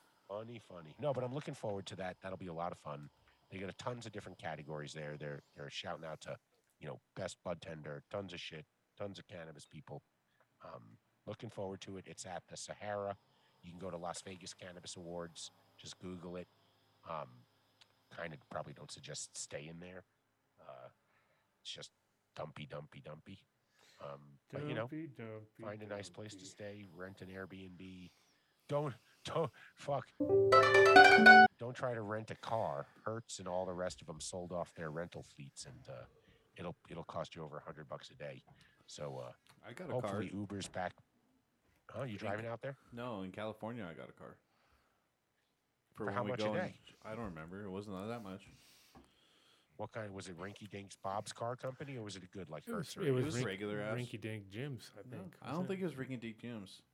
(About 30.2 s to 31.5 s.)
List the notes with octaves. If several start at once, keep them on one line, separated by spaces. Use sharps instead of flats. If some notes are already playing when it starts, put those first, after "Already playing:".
Already playing: D4 C5
G4
C5 E5
D5
G4 D5
E5
D4 F#5
G5
F#5
A3
F#5